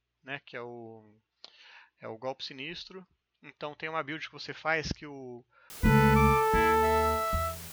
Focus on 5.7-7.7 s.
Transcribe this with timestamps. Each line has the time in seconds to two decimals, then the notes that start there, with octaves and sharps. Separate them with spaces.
5.83 C#2 A3 A4 B4
6.16 D6
6.54 D#2 E4
6.83 E5
7.33 E2